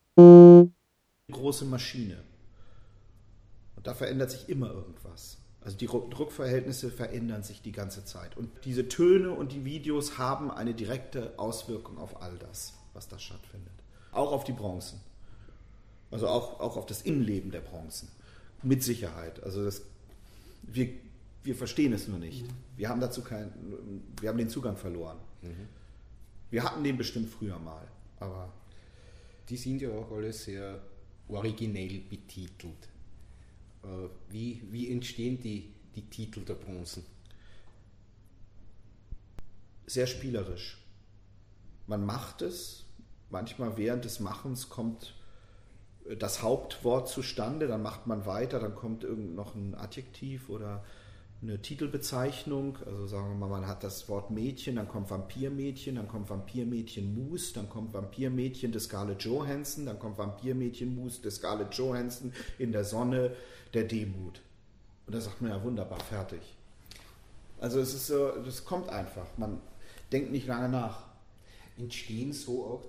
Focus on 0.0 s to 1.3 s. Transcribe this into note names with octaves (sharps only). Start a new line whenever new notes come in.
F3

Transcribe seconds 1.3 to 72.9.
große Maschine. Und da verändert sich immer irgendwas. Also die Druckverhältnisse verändern sich die ganze Zeit. Und diese Töne und die Videos haben eine direkte Auswirkung auf all das, was da stattfindet. Auch auf die Bronzen. Also auch, auch auf das Innenleben der Bronzen. Mit Sicherheit. Also das, wir, wir verstehen es nur nicht. Mhm. Wir haben dazu keinen, wir haben den Zugang verloren. Mhm. Wir hatten den bestimmt früher mal, aber. Die sind ja auch alle sehr originell betitelt. Äh, wie, wie entstehen die, die Titel der Bronzen? Sehr spielerisch. Man macht es, manchmal während des Machens kommt das Hauptwort zustande, dann macht man weiter, dann kommt irgend noch ein Adjektiv oder eine Titelbezeichnung. Also sagen wir mal, man hat das Wort Mädchen, dann kommt Vampirmädchen, dann kommt Vampirmädchen Moose, dann kommt Vampirmädchen des Scarlett Johansson, dann kommt Vampirmädchen Moose des Scarlett Johansson in der Sonne der Demut. Und da sagt man ja wunderbar, fertig. Also es ist so, das kommt einfach. Man denkt nicht lange nach. Entstehen so auch